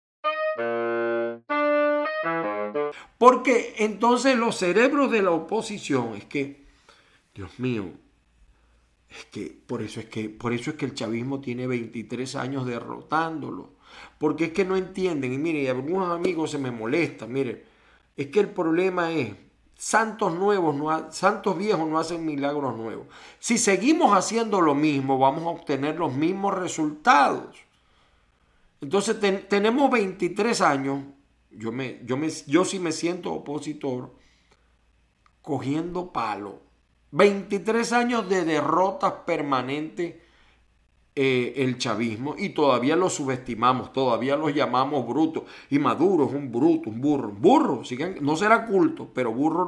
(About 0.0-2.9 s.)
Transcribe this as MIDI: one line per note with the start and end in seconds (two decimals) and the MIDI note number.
0.24 0.50 75
0.57 1.30 46
1.50 2.01 62
2.05 2.20 75
2.23 2.41 52
2.43 2.67 44
2.74 2.88 50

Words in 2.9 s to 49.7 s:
porque entonces los cerebros de la oposición es que, Dios mío, es que por eso es que por eso es que el chavismo tiene 23 años derrotándolo, porque es que no entienden y mire, algunos amigos se me molestan, mire, es que el problema es santos nuevos, no santos viejos no hacen milagros nuevos. Si seguimos haciendo lo mismo, vamos a obtener los mismos resultados. Entonces tenemos 23 años, yo, me, yo, me, yo sí me siento opositor, cogiendo palo. 23 años de derrotas permanentes eh, el chavismo y todavía lo subestimamos, todavía lo llamamos bruto. Y Maduro es un bruto, un burro. Burro, no será culto, pero burro